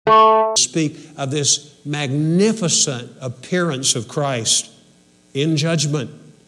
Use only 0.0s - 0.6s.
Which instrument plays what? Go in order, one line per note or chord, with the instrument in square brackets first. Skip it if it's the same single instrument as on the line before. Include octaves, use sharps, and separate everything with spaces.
[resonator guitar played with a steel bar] A3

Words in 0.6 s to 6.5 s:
speak of this magnificent appearance of Christ in judgment